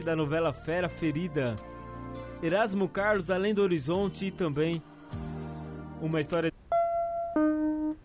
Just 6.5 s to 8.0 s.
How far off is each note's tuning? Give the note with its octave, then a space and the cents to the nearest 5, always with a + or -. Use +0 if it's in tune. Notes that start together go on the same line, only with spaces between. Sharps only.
F5 -45
D#4 -25